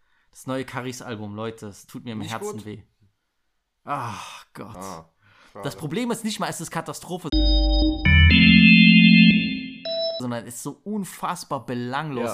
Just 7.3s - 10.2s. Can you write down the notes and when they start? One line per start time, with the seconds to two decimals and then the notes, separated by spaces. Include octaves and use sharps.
7.32 G1 D#4
8.05 E2 D3 F#3
8.31 F3 G#3 A3 C4
9.85 E5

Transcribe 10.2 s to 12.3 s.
sondern es ist so unfassbar belanglos,